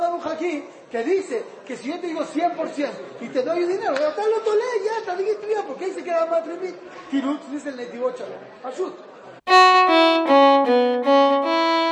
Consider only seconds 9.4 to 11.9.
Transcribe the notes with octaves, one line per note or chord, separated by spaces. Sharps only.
F#4
E4
C#4
B3
C#4
E4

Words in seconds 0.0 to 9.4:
Aruch aquí, que dice que si yo te digo 100% y te doy dinero, ya está lo tolé, ya, te dije tría, porque ahí se queda más tremit. Tirut dice el netivo Ashut.